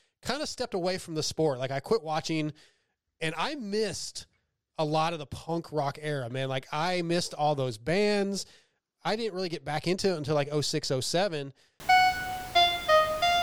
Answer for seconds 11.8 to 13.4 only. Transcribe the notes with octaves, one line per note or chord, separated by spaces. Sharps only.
F#5
F5
D#5
F5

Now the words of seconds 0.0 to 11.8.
Kind of stepped away from the sport. Like, I quit watching, and I missed a lot of the punk rock era, man. Like, I missed all those bands. I didn't really get back into it until like 06, 07.